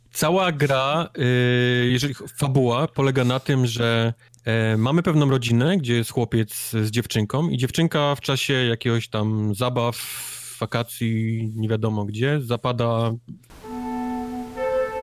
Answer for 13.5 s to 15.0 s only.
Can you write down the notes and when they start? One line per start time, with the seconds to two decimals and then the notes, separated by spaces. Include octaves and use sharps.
13.64 B3 A4
14.56 A4 C5